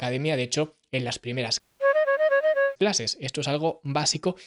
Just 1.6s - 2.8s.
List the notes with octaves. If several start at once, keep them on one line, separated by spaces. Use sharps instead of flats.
C#5
D#5
C#5
D#5
C#5
D#5
C#5